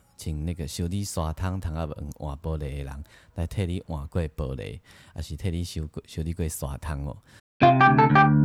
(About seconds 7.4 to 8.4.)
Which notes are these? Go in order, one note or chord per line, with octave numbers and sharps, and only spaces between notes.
C3 F4
G4
D2
A4
D2
G4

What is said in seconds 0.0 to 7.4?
请那个修理刷汤汤啊本换玻璃的人来替你换柜玻璃，还是替你修修理柜刷汤哦？